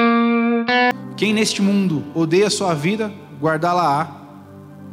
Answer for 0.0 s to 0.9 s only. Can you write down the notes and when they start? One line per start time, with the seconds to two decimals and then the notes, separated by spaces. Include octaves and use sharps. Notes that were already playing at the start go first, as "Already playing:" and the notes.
Already playing: A#3
0.68 B3